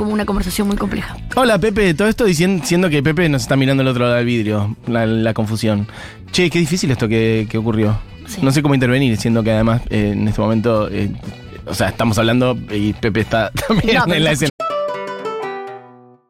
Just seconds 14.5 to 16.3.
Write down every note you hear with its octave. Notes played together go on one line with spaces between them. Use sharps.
E5
G3 D5
B4
G3
B4
F2
A4
B3 G4
B2